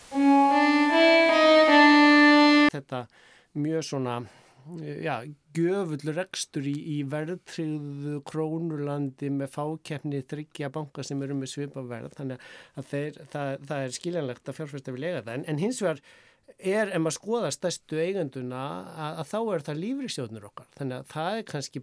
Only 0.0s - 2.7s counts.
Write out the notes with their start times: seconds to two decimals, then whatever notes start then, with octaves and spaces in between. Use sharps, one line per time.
0.14 C#4
0.53 D4
0.92 E4
1.31 D#4
1.70 D4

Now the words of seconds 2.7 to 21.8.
þetta mjög svona já, göfull rekstur í, í verðtryggðu krónulandi með fákeppni þryggja banka sem eru með svipaverð þannig að þeir, það, það er skiljanlegt að fjárfæsta við lega það. En, en hins vegar er ef maður skoða stærstu eiganduna að, að þá er það lífriksjóðnur okkar. Þannig að það er kannski